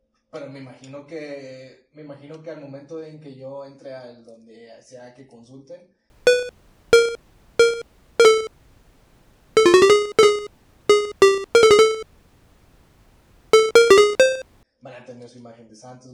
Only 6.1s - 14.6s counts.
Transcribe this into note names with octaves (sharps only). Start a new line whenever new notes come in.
B4
A#4
A#4
A#4
A4
A4
F4
F#4
G4
G#4
A4
G#4
G#4
G4
A#4
A4
G#4
A4
A4
A#4
G4
G#4
C5